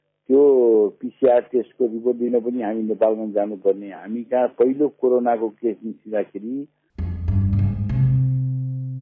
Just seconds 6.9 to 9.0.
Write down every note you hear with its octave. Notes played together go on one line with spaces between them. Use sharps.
F2
G2
A#2
G#2
C3